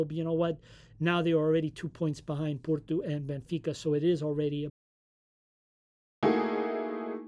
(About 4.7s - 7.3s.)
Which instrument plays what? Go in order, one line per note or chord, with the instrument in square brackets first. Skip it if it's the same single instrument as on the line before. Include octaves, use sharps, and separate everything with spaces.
[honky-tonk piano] A3 A#3 D#4 E4 F#4 G#4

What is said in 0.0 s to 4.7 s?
But you know what? Now they are already two points behind Porto and Benfica, so it is already a